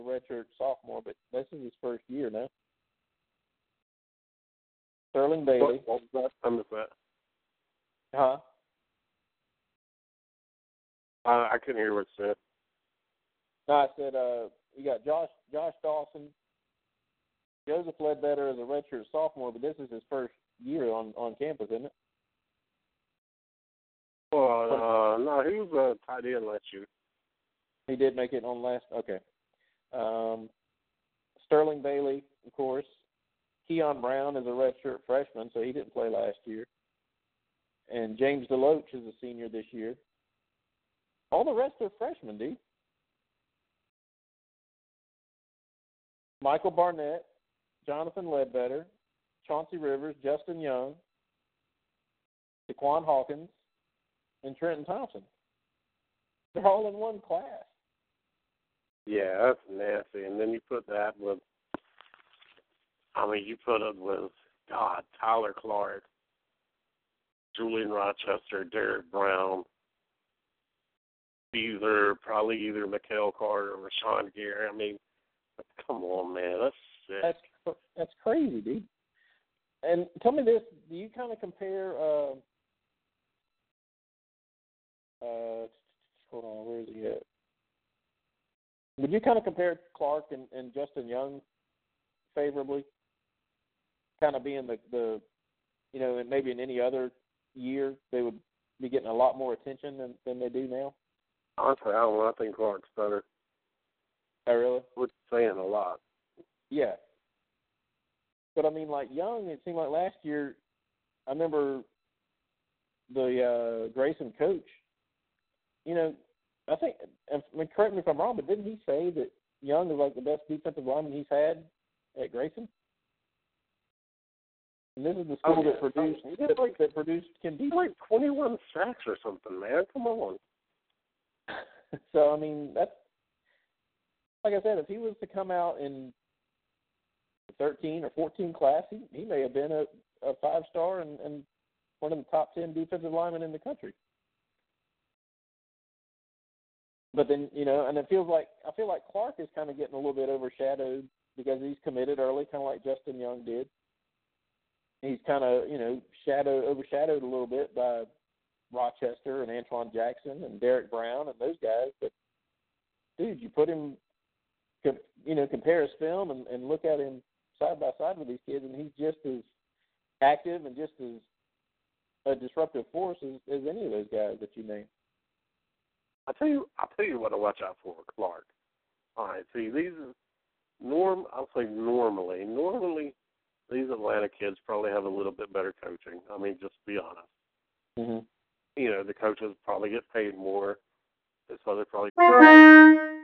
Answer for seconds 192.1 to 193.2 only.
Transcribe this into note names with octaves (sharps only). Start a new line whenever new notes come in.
F4
B3
D#4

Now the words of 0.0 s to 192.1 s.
a redshirt sophomore, but this is his first year now. Sterling Bailey. What, what was that? I missed that. Huh? Uh, I couldn't hear what you said. No, I said uh you got Josh Josh Dawson. Joseph Ledbetter is a redshirt sophomore, but this is his first year on on campus, isn't it? Well, uh, no, he was a tight end last year. He did make it on last. Okay. Um, Sterling Bailey, of course. Keon Brown is a redshirt freshman, so he didn't play last year. And James Deloach is a senior this year. All the rest are freshmen, dude. Michael Barnett, Jonathan Ledbetter, Chauncey Rivers, Justin Young, Daquan Hawkins, and Trenton Thompson. They're all in one class. Yeah, that's nasty. And then you put that with, I mean, you put it with, God, Tyler Clark, Julian Rochester, Derek Brown, either, probably either Mikael Carter or Rashan Gary. I mean, come on, man. That's sick. That's that's crazy, dude. And tell me this: Do you kind of compare? Uh, uh, hold on, where is he at? Would you kind of compare Clark and, and Justin Young favorably? Kind of being the the, you know, and maybe in any other year they would be getting a lot more attention than than they do now. Honestly, I don't know. I think Clark's better. Oh, really? Which is saying a lot. Yeah. But I mean, like Young, it seemed like last year. I remember the uh Grayson coach. You know, I think. I mean, correct me if I'm wrong, but didn't he say that Young is like the best defensive lineman he's had at Grayson? And this is the school Oh, yeah. that produced Oh, that, like- that produced He's Deep. like 21 sacks or something, man. Come on. so I mean that's like I said, if he was to come out in the 13 or 14 class, he he may have been a, a five star and, and one of the top 10 defensive linemen in the country. But then you know, and it feels like I feel like Clark is kind of getting a little bit overshadowed because he's committed early, kind of like Justin Young did. He's kind of you know shadowed overshadowed a little bit by Rochester and Antwuan Jackson and Derek Brown and those guys. But dude, you put him, you know, compare his film and, and look at him side by side with these kids, and he's just as active and just as a disruptive force as, as any of those guys that you named. I tell you, I'll tell you what to watch out for, Clark. All right, see these norm. I'll say normally, normally these Atlanta kids probably have a little bit better coaching. I mean, just to be honest. Mm-hmm. You know, the coaches probably get paid more, so they probably